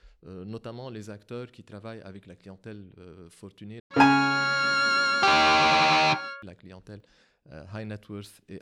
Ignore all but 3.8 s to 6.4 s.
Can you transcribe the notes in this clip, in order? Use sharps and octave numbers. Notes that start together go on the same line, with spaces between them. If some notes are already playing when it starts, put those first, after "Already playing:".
C#3 C#5 G#5 F6
D#4 G4